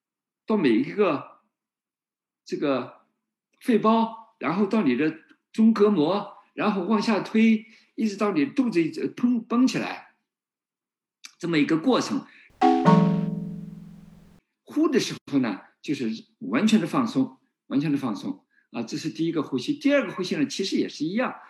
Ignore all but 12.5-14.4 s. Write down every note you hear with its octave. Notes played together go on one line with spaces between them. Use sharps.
C4 E4 G#4 F#5 G5
E3 F#3 G#3 A4 A#5 C#6